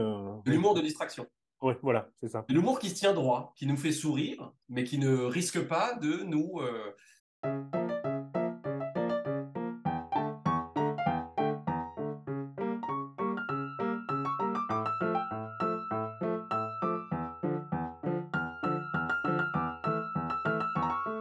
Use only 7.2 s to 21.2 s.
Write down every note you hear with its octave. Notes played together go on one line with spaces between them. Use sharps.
C#3 E5
F3 A#3 E5
D5
C#3 E5
F3 A#3 E5
C#3 D5
E5
F3 A#3 D5
D5
C#3 D5
F3 A#3
E2 G5
G5
D3 A3 A5
E2 C#6
D3 A3 A#5
F5
E2 G5
D3 A3 G5
E2 A#5
D3 A3
C#3
G3 A#3
A#5
C#3 C#6
G3 A#3 C#6
F6
C#3 E6
G3 A#3
C#3 E6
C#6
G3 A#3 A#5
D6
A2 D6
E6
F3 A3 F6
G5
A2
F3 A3 E6
A2
F3 A3
A2 E6
F3 A3 D6
E2
D3 F3
E2
D3 F3
E2 F6
D3 F3 E6
E2 F6
F6
D3 F3 E6
F6
E2 D6
E3 A3 E6
E2
E6
E3 A3 F6
E6
E2 C#6
A#5
C#6
A3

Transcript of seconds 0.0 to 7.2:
De l'humour de distraction. ouais, voilà, c'est ça. De l'humour qui se tient droit, qui nous fait sourire, mais qui ne risque pas de nous